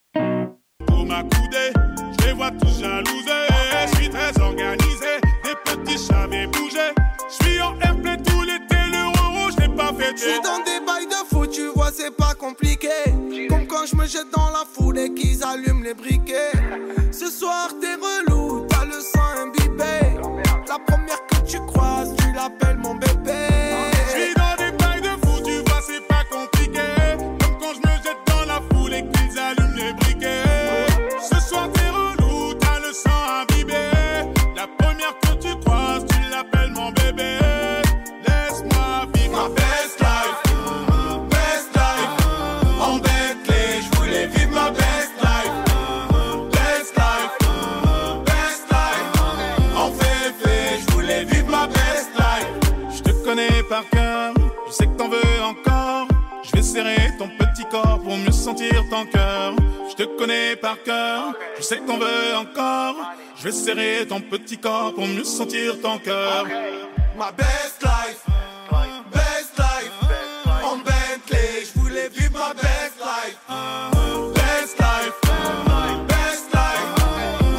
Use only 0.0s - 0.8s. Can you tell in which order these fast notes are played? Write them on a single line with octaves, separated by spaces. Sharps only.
D#4 B2 F#3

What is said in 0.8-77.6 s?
tout m'a coudé Je les vois tous jalousés Je suis très organisé Des petits j'avais bougé Je suis en airplay tout l'été Le rouge je l'ai pas Je fêté suis dans des bails de fou, tu vois, c'est pas compliqué. Comme quand je me jette dans la foule et qu'ils allument les briquets. Ce soir, t'es relou, t'as le sang imbibé. La première que tu croises, tu l'appelles mon bébé. Corps Pour mieux sentir ton cœur. Je te connais par cœur Je sais que t'en veux encore. Je vais serrer ton petit corps Pour mieux sentir ton cœur. Ma best life, best life. En Bentley, je voulais vivre ma best life. Best life Best life.